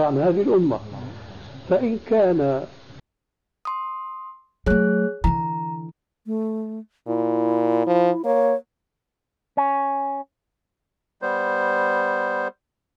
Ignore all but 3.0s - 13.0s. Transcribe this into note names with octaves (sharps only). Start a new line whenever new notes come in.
C6 D#6
F#3 A3 G#4 C#5 F#6
D3 E3 A#5
A3
A#2 E4
F3
A#3 C#5
C#4
G3 B3 C5